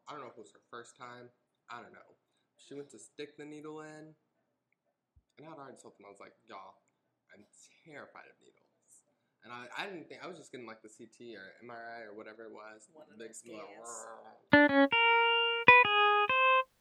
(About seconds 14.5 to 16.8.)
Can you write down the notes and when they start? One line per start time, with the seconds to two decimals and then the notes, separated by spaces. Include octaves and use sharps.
14.53 D4
14.69 C#4
14.92 A#4
15.68 B4
15.85 G#4
16.29 C5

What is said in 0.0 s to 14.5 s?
I don't know if it was her first time. I don't know. She went to stick the needle in, and I had already told them I was like, y'all, I'm terrified of needles. And I, I didn't think I was just getting like the CT or MRI or whatever it was. One of Big those little- scans.